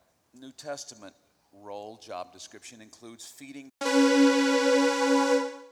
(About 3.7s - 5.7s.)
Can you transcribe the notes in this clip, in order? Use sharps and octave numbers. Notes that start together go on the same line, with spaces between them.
C#4 B4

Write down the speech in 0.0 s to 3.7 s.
New Testament role, job description, includes feeding